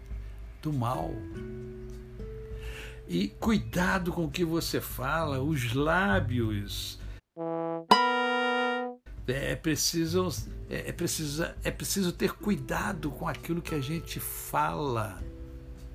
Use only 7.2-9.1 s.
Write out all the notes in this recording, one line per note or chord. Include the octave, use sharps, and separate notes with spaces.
E3
B3 A#4 B5